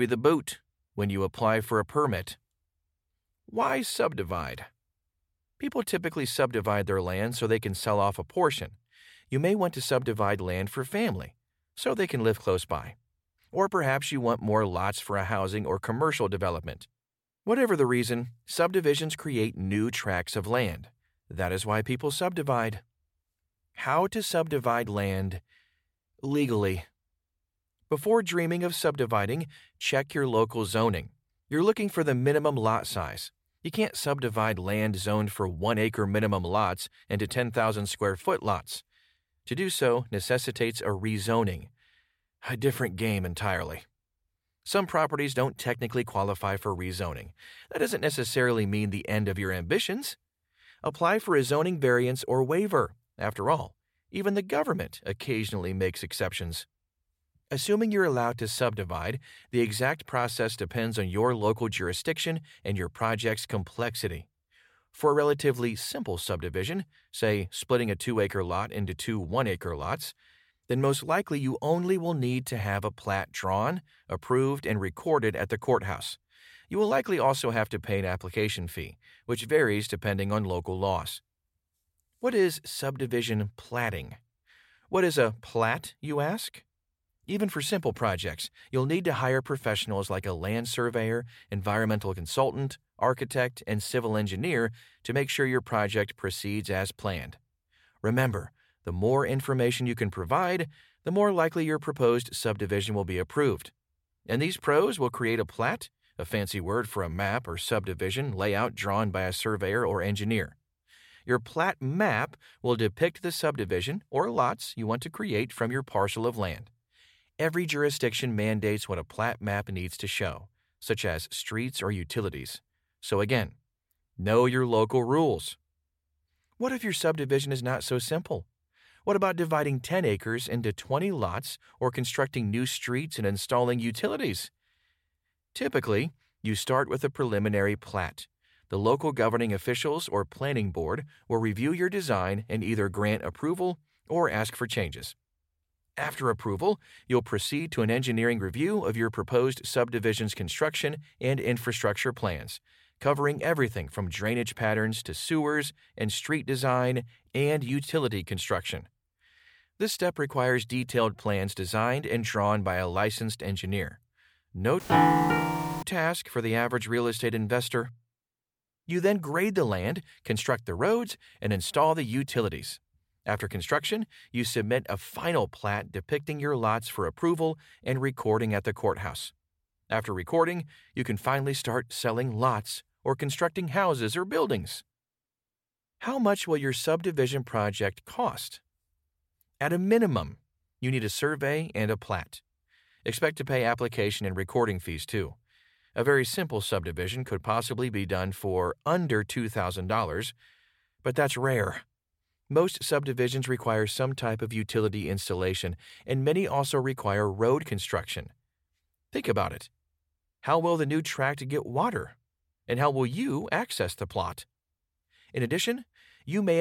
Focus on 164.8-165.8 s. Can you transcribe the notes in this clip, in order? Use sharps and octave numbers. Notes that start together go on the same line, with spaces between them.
D3 E3 A3
A#4